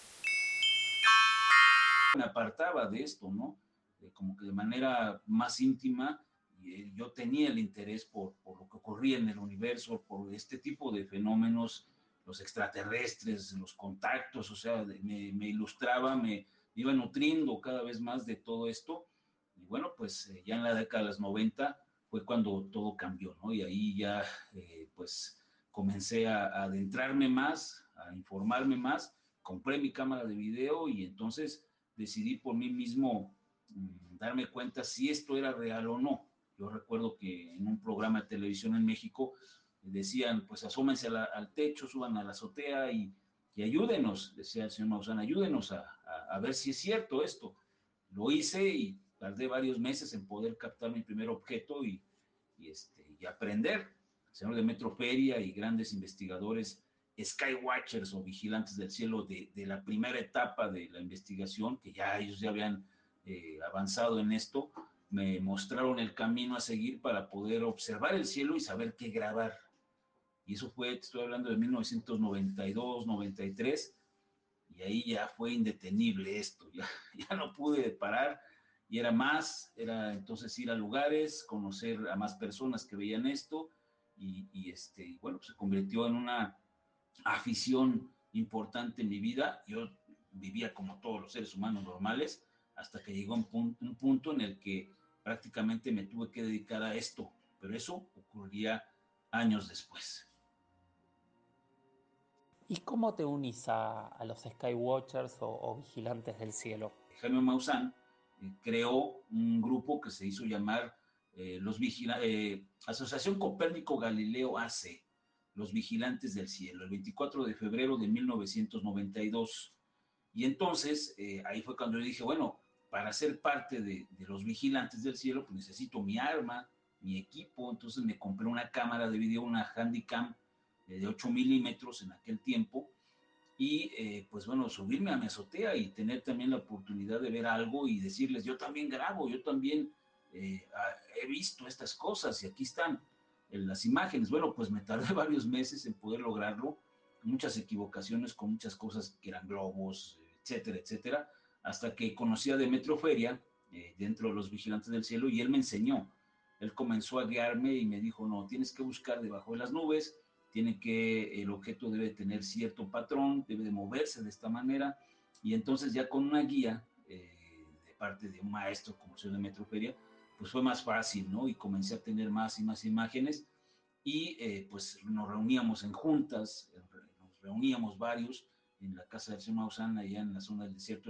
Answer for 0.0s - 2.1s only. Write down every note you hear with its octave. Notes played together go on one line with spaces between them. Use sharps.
C#7 E7
G7
C#6 E6 G6 A6 D#7
D#6 F6 A6 A#6 C7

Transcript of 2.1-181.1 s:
me apartaba de esto, ¿no? como que de manera más íntima eh, yo tenía el interés por, por, lo que ocurría en el universo, por este tipo de fenómenos, los extraterrestres, los contactos, o sea, me, me ilustraba, me, iba nutriendo cada vez más de todo esto. Y bueno, pues eh, ya en la década de los 90 fue cuando todo cambió, ¿no? Y ahí ya, eh, pues, comencé a, a, adentrarme más, a informarme más, compré mi cámara de video y entonces decidí por mí mismo mm, darme cuenta si esto era real o no. Yo recuerdo que en un programa de televisión en México decían, pues asómense al techo, suban a la azotea y, ayúdenos, decía el señor Maussan, ayúdenos a, ver si es cierto esto. Lo hice y tardé varios meses en poder captar mi primer objeto y, este, y aprender. El señor de Metroferia y grandes investigadores, Skywatchers o vigilantes del cielo de, la primera etapa de la investigación, que ya ellos ya habían eh, avanzado en esto, me mostraron el camino a seguir para poder observar el cielo y saber qué grabar. Y eso fue, estoy hablando de 1992, 93, y ahí ya fue indetenible esto, ya, ya no pude parar y era más, era entonces ir a lugares, conocer a más personas que veían esto y, este, bueno, se convirtió en una afición importante en mi vida. Yo vivía como todos los seres humanos normales hasta que llegó un punto, un punto en el que prácticamente me tuve que dedicar a esto, pero eso ocurría años después. ¿Y cómo te unís a, los Skywatchers o, Vigilantes del Cielo? Jaime Maussan eh, creó un grupo que se hizo llamar eh, los eh, Asociación Copérnico Galileo AC, los Vigilantes del Cielo, el 24 de febrero de 1992. Y entonces ahí fue cuando yo dije, bueno, para ser parte de, los vigilantes del cielo, pues necesito mi arma, mi equipo. Entonces me compré una cámara de video, una Handycam de 8 milímetros en aquel tiempo. Y eh, pues bueno, subirme a mi azotea y tener también la oportunidad de ver algo y decirles, yo también grabo, yo también eh, he visto estas cosas y aquí están en las imágenes. Bueno, pues me tardé varios meses en poder lograrlo, muchas equivocaciones con muchas cosas que eran globos, etcétera, etcétera hasta que conocí a Demetrio eh, dentro de los Vigilantes del Cielo, y él me enseñó. Él comenzó a guiarme y me dijo, no, tienes que buscar debajo de las nubes, tiene que, el objeto debe tener cierto patrón, debe de moverse de esta manera, y entonces ya con una guía eh, de parte de un maestro como el señor Demetrio Feria, pues fue más fácil, ¿no? Y comencé a tener más y más imágenes, y eh, pues nos reuníamos en juntas, nos reuníamos varios, en la casa del señor Maussan, allá en la zona del desierto